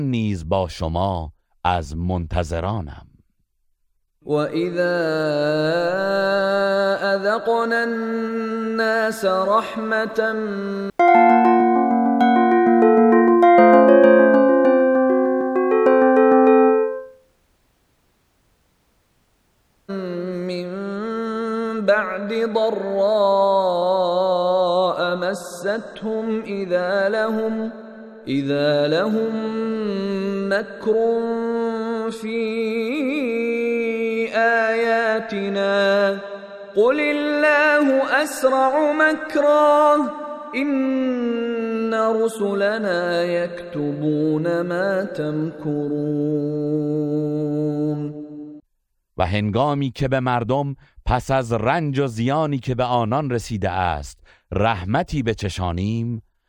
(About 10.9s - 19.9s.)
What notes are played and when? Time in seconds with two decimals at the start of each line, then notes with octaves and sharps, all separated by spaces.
10.99 F4 F5
11.08 F#5
11.15 A#3 A5
11.30 A#3 F#5
11.45 F4 F#5
11.60 A#3
11.76 C#4
11.91 A#3
12.06 C#4
12.21 A#3 F#5
12.36 F4
12.52 F4
12.67 A#3
12.82 A4
12.97 A#3
13.12 F4
13.28 F4
13.42 F4 F5
13.58 A3 C5
13.73 C#4 C5
13.88 F4 C#5
14.03 A3 C5
14.19 C#4
14.34 C#4 C5
14.49 F4
14.65 C4 C5
14.80 C4
14.95 C4
15.10 F#4
15.25 C4
15.41 C4
15.56 F#4
15.71 A4
15.86 C4 C5
16.02 C4
16.17 A4
16.32 C4
16.47 A4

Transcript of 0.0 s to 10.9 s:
نیز با شما از منتظرانم. و اذا اذقنا الناس رحمتا